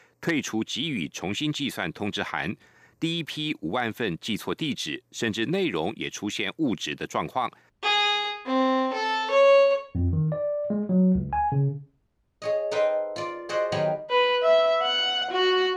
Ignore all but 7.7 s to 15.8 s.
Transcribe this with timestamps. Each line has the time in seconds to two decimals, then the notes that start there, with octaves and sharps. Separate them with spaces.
7.83 G#4
8.46 C4
8.93 A4
9.31 C#5
9.95 F2
10.13 D#3
10.32 D5
10.70 G#3
10.89 F#3
11.15 C#2
11.33 G#5
11.52 C#3
12.42 G#4 C#5 D#5
12.71 D#4 A4 B4 C5 F5 G5
13.16 F4 D5
13.49 F#4 G#4 C5 D5 D#5 F#5
13.72 D#3 F#3 B3 G4 F5 G#5
14.10 B4
14.43 E5
14.82 F#5
15.32 F#4